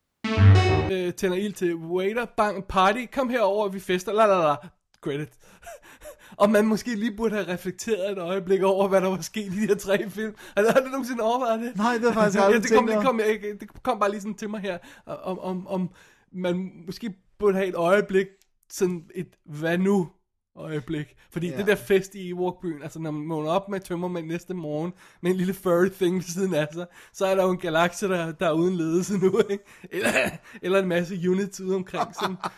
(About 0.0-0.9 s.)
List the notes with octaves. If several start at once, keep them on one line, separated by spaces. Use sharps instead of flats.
A3
G2
F#4
D#2